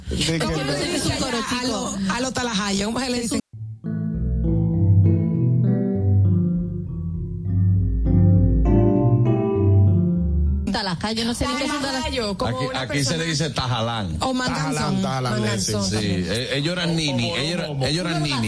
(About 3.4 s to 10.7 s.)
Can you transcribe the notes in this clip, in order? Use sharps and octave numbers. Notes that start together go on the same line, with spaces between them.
A2
E3 A3
B1
A2 E3
G2
E3 A3 E4
B2
G3 B3
G2
D3 F3
G1
F2 C3 E3
G1
G2 F3 C4
A1
G2 D3 F3 C4
A1
A2 G3 D4 F4
B2
A3 E4 G4
G2
D3 F3
D2
C3 G3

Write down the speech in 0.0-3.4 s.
De que- ¿Cómo no sé qué es un A corotico? los a lo talajayos, ¿cómo se le Es dicen?